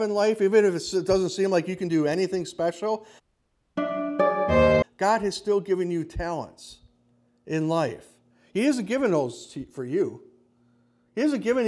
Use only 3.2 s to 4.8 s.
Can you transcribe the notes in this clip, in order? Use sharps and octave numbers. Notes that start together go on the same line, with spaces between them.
D4 E5
G#4 D5
D#2 C5 D#5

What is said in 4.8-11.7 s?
God has still given you talents in life. He hasn't given those for you. He hasn't given